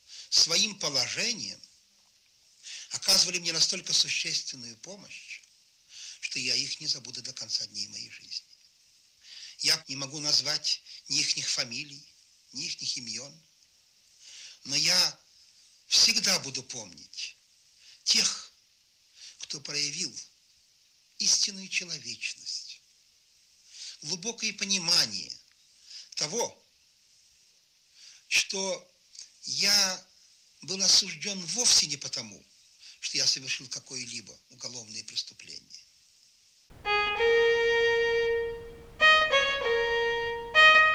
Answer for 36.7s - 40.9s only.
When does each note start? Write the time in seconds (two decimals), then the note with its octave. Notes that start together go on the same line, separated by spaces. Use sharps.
36.86 G#4
37.17 A#4
39.00 D#5
39.32 C#5
39.62 A#4
40.55 D#5